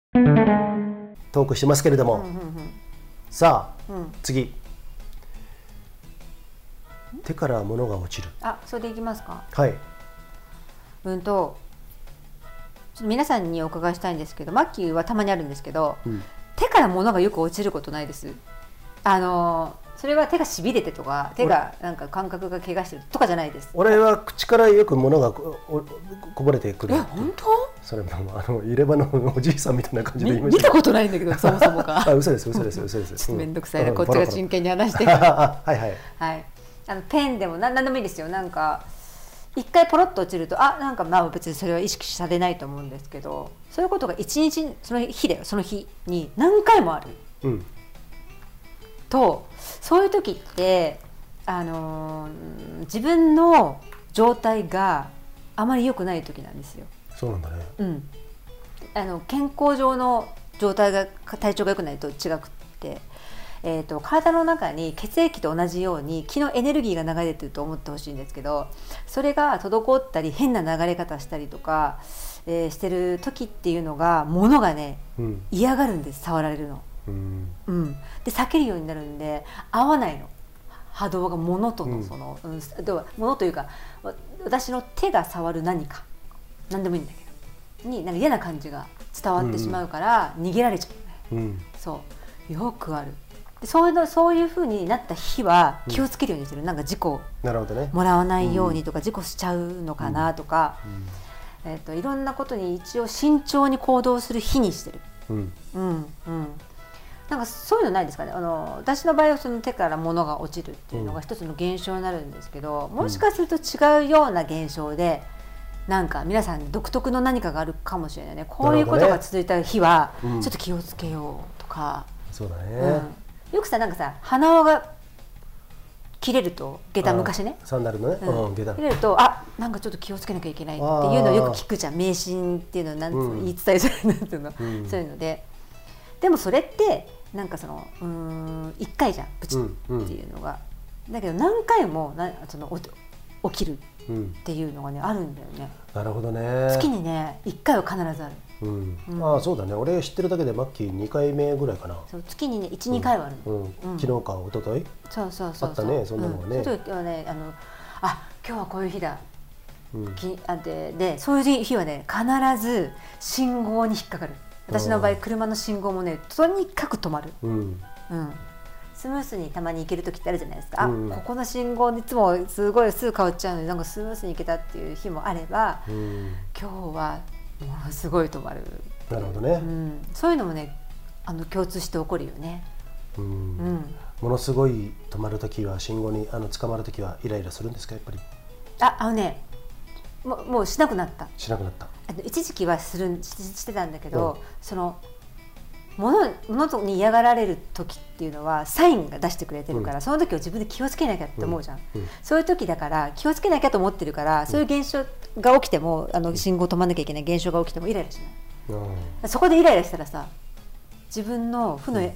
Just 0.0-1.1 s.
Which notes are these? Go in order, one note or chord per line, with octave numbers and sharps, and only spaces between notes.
B3
D3
A3
G#3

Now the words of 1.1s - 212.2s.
トークしてますけれども、さあ、うん。次。手から物が落ちる。あそれでいきますか？はいうんとちょっと皆さんにお伺いしたいんですけどマッキーはたまにあるんですけど、うん。手から物がよく落ちることないです。あのそれは手がしびれてとか手がなんか感覚が怪我してるとかじゃないです。俺は口からよく物がこぼれてくる。え本当？それもあの入れ歯のおじいさんみたいな感じで見たことないんだけどそもそもが。あ嘘です嘘です嘘です。ちょっと面倒くさいな、うんこっちが真剣に話して。はいはい。はい、あのペンでも何何でもいいですよ。なんか一回ポロッと落ちるとあなんかまあ別にそれは意識されないと思うんですけどそういうことが一日その日だよその日に何回もある。うん。とそういう時って、あのー自分の状態があまり良くない時なんですよ。そうなんだね。うん、あの健康上の状態が体調が良くないと違くって、えー、と体の中に血液と同じように気のエネルギーが流れてると思ってほしいんですけどそれが滞ったり変な流れ方したりとか、えーしてる時っていうのが物がねうん。嫌がるんです触られるの。うん。うん、で避けるようになるんで合わないの。波動が物とうん。のその、うん物というかわ私の手が触る何か。何でもいいんだけど。になんか嫌な感じが伝わってしまうから逃げられちゃう。ね、うん。そう。よくあるでそういうのそういう風になった日は気をつけるようにしてる、なんか事故。なるほどね。もらわないようにとか、事故しちゃうのかなとか、えっといろんなことに一応慎重に行動する日にしてる。うん。うんうん、なんかそういうのないですかね。あの私の場合はその手から物が落ちるっていうのが一つの現象になるんですけど、もしかすると違うような現象でなんか皆さん独特の何かがあるかもしれないね。こういうことが続いた日はちょっと気をつけようとか、そうだうん。ねよくさなんかさ鼻緒が切れると下駄昔ね。あサンダルのね。うん。切れるとあなんかちょっと気をつけなきゃいけないっていうのをよく聞くじゃん迷信っていうのなんつうの、うん。言い伝えするなんていうの、うん。そういうので。でもそれってなんかそのうーん1回じゃんプチッっていうのが、だけど何回もなそのお起きる。うんっていうのがねあるんだよね。なるほどね。月にね1回は必ずある。うん。うん。ああそうだね。俺知ってるだけでマッキー2回目ぐらいかな。そう月にね12回はあるの、うん。うん。昨日か一昨日？そうそうそうそう。あったねそんなのがね。うん。そういう時はねあのあ今日はこういう日だ。うん。きあででそういう日はね必ず信号に引っかかる。私の場合車の信号もねとにかく止まる、うん。うん、スムースにたまに行ける時ってあるじゃないですか、うん。あここの信号いつもすごいすぐ変わっちゃうのになんかスムースに行けたっていう日もあればうん。今日はものすごい止まる、うなるほどね。ん、そういうのもねあの共通して起こるよね、うん。うん、ものすごい止まるときは信号にあの捕まるときはイライラするんですかやっぱり？ああのねもうもうしなくなった。しなくなった。一時期はするししてたんだけど、うん。その物物に嫌がられる時っていうのはサインが出してくれてるから、うん。その時は自分で気をつけなきゃって思うじゃん、うん。うんそういう時だから気をつけなきゃと思ってるから、そういう現象が起きてもあの信号止まんなきゃいけない現象が起きてもイライラしない。うんそこでイライラしたらさ自分の負の,、